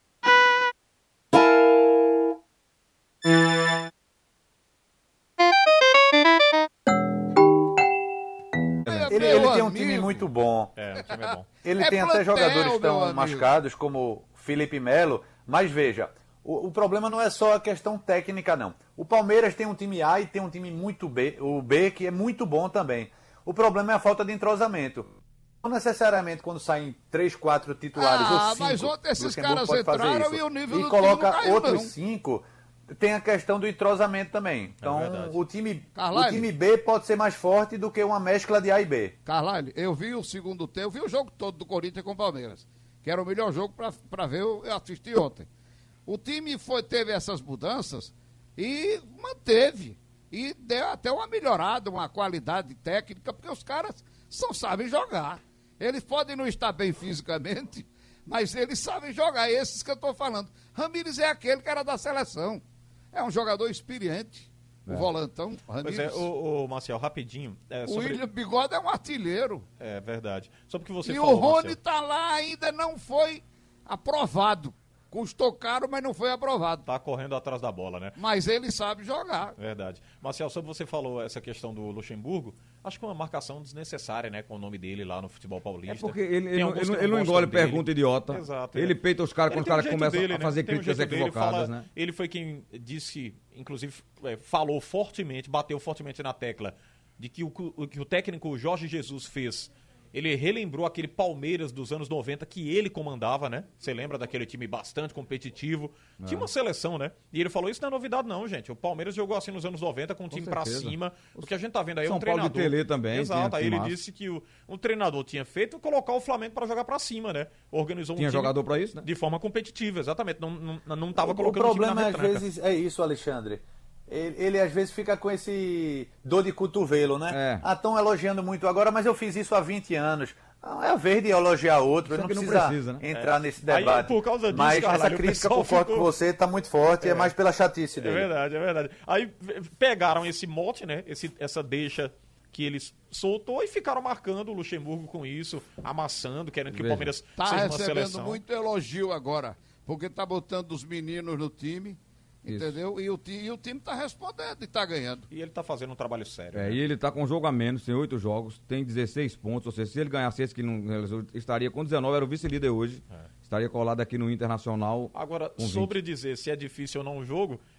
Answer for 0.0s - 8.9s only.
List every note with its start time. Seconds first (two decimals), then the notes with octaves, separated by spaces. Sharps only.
0.24 B4
1.33 E4 A#4 F5 G#5 A5
3.22 E3 A6
5.39 F4
5.52 G5
5.66 D#5
5.81 C5
5.94 C#5
6.12 D4
6.24 E4
6.39 D5
6.52 D#4
6.87 E1 C#5 F#5 E6
7.36 D#3 G4 G5 B5
7.78 F#5 G5 E7
8.53 E2 F5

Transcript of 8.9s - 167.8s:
Ele, ele tem um time muito bom. É, o time é bom. Ele É tem até plantel, jogadores que meu estão amigo. machucados, como Felipe Melo, mas veja, o, o problema não é só a questão técnica, não. O Palmeiras tem um time A e tem um time muito B, o B, que é muito bom também. O problema é a falta de entrosamento. Não necessariamente quando saem três, quatro titulares Ah, ou cinco. mas ontem esses caras pode fazer entraram isso. e o nível e do coloca time não caiu, outros não. cinco. Tem a questão do entrosamento também. Então, verdade. o, time, o Carlalho. time B pode ser mais forte do que uma mescla de A e B. Carlalho, eu vi o segundo tempo, eu vi o jogo todo do Corinthians com o Palmeiras, que era o melhor jogo para ver, eu eu assisti ontem. O time foi, teve essas mudanças e manteve. E deu até uma melhorada, uma qualidade técnica, porque os caras só sabem jogar. Eles podem não estar bem fisicamente, mas eles sabem jogar. Esses que eu estou falando. Ramires é aquele que era da seleção. É um jogador experiente. O volantão, Ramires. Pois é, o, o Marcel, rapidinho. É, O sobre... William Bigode é um artilheiro. é verdade. Sobre o que você e falou, o Rony Marcel. tá lá, ainda não foi aprovado. Custou caro, mas não foi aprovado. Tá correndo atrás da bola, né? Mas ele sabe jogar. Verdade. Marcel, sobre você falou essa questão do Luxemburgo, acho que é uma marcação desnecessária, né? Com o nome dele lá no futebol paulista. É porque ele, ele, ele, ele não engole dele. pergunta idiota. Exato. Ele é. peita os caras quando os um caras começam dele, a né? fazer um críticas dele, equivocadas, fala- né? Ele foi quem disse, inclusive, é, falou fortemente, bateu fortemente na tecla de que o, o que o técnico Jorge Jesus fez ele relembrou aquele Palmeiras dos anos 90 que ele comandava, né? Você lembra daquele time bastante competitivo? É. Tinha uma seleção, né? E ele falou: Isso não é novidade, não, gente. O Palmeiras jogou assim nos anos 90 com um time pra certeza. cima. O que a gente tá vendo aí é São um Paulo treinador. Tele também, Exato. Aí ele timaço. disse que o, o treinador tinha feito colocar o Flamengo pra jogar pra cima, né? Organizou um Tinha time jogador pra isso, né? De forma competitiva, exatamente. Não, não, não tava O- colocando o o time na problema às retranca. vezes é isso, Alexandre. Ele, ele, às vezes fica com esse dor de cotovelo, né? É. Ah, estão elogiando muito agora, mas eu fiz isso há 20 anos. Ah, é a vez de elogiar outro, ele não aqui não precisa, precisa, né? entrar nesse Aí, debate. por causa disso, mas Carlalho, essa crítica pessoal concordo ficou- com você, está muito forte, é. mais pela chatice É dele. verdade, é verdade. Aí pegaram esse mote, né? Esse, essa deixa que eles soltou e ficaram marcando o Luxemburgo com isso, amassando, querendo que Veja. o Palmeiras Tá seja uma recebendo seleção. muito elogio agora, porque tá botando os meninos no time. Entendeu? E o, e o time tá respondendo e tá ganhando. E ele tá fazendo um trabalho sério. É, né? e ele tá com um jogo a menos, tem oito jogos, tem 16 pontos, ou seja, se ele ganhasse esse que não realizou, estaria com 19, era o vice-líder hoje. É. Estaria colado aqui no Internacional. Agora, com 20. sobre dizer se é difícil ou não o jogo,